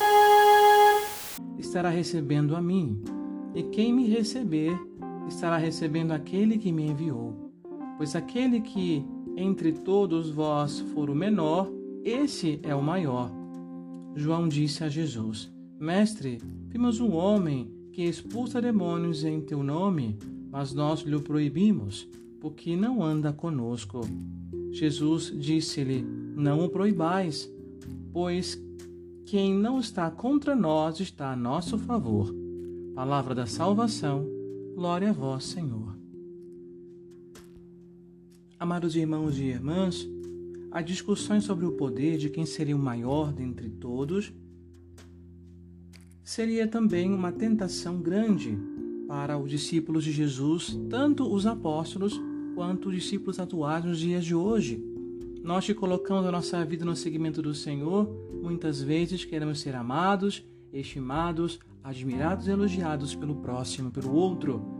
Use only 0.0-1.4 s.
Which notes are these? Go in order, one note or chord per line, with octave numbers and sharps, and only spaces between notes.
G#4